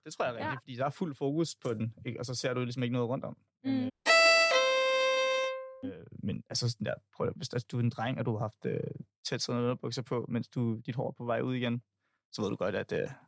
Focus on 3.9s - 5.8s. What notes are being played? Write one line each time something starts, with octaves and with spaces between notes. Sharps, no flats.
E5
C5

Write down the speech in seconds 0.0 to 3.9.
Det tror jeg er rigtigt, Ja. fordi der er fuld fokus på den, ikke? og så ser du ligesom ikke noget rundt om. Men, Mm.